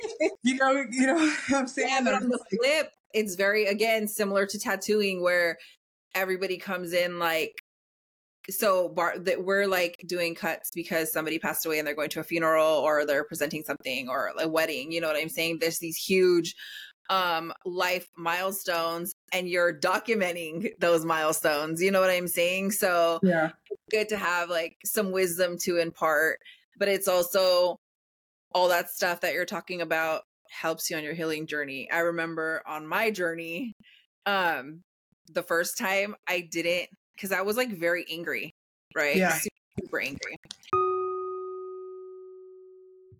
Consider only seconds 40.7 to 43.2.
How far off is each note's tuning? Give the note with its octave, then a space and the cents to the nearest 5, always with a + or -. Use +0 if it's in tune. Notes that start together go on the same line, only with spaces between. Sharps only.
F#4 +15 D#6 +0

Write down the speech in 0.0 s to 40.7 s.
you know you know what I'm saying. Yeah, but on the flip, it's very again similar to tattooing where everybody comes in like so bar that we're like doing cuts because somebody passed away and they're going to a funeral or they're presenting something or a wedding you know what i'm saying? There's these huge um life milestones and you're documenting those milestones you know what i'm saying? So yeah. good to have like some wisdom to impart but it's also all that stuff that you're talking about helps you on your healing journey i remember on my journey um the first time i didn't because I was like very angry, right? Yeah. Super angry.